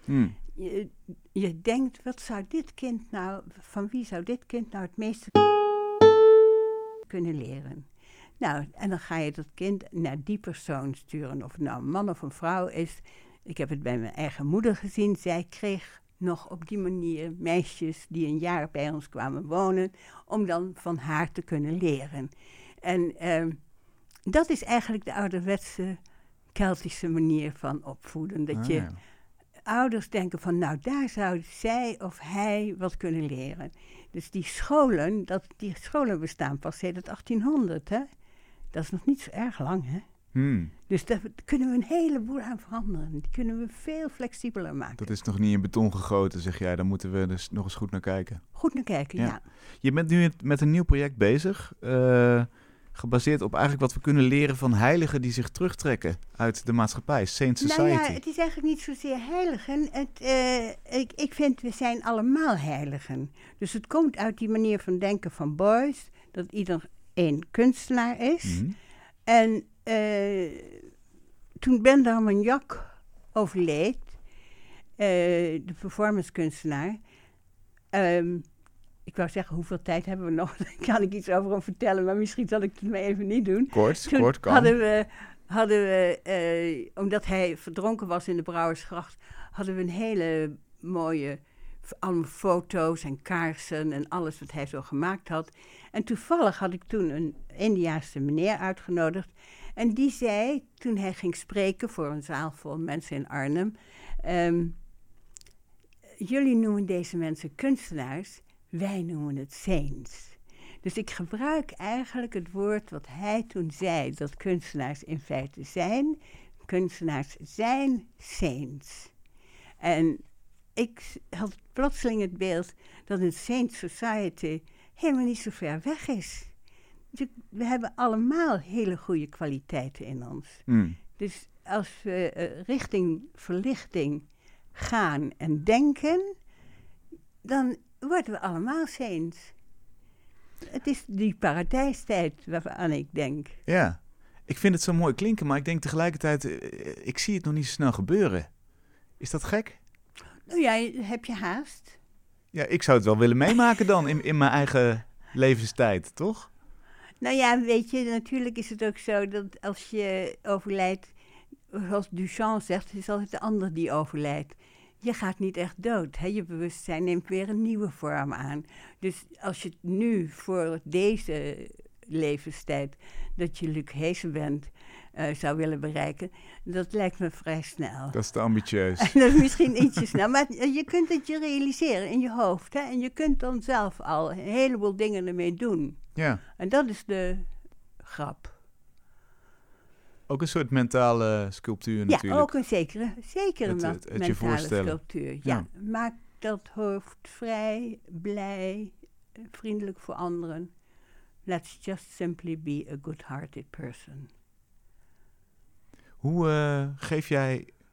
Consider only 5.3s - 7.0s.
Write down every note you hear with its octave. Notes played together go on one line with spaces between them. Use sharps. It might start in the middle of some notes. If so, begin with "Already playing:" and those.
G#4
A4